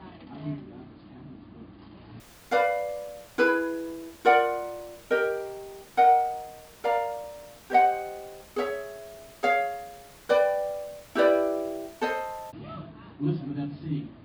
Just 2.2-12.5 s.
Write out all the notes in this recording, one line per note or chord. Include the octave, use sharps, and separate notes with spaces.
B4 D5 F5
E4 G#4 B4
F4 A#4 D5 F#5
G4 A#4 D#5
A#4 D#5 F#5
A#4 D5 F5 A#5
G4 C5 D#5 F#5
G#4 C#5 E5
G#4 C#5 F5
B4 D5 G5
E4 G4 B4 D5
A4 C5 D#5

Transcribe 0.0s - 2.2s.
I believe God was having this